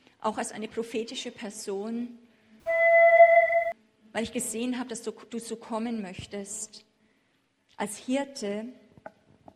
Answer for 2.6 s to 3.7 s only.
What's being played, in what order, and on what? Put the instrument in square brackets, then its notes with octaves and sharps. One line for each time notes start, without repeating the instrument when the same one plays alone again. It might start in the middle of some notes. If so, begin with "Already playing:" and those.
[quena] E5